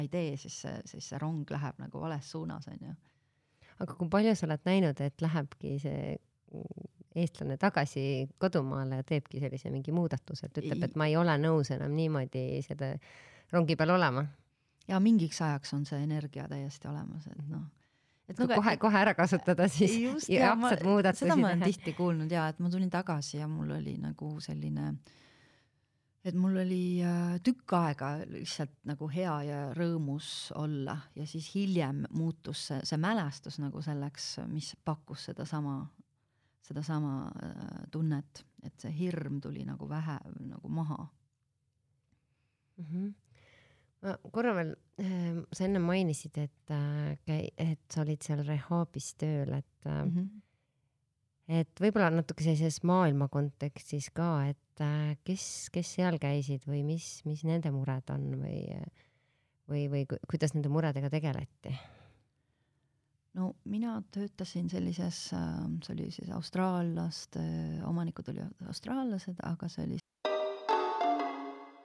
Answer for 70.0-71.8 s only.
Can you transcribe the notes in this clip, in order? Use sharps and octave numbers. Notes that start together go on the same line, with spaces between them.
G4 D#5
F#4 G#4 A4
D4 F5
C#4 G#4